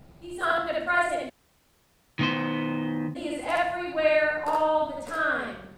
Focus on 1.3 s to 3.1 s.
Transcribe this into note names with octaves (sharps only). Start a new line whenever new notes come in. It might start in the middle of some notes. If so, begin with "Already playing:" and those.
D#3 B3 C5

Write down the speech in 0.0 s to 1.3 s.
He's omnipresent.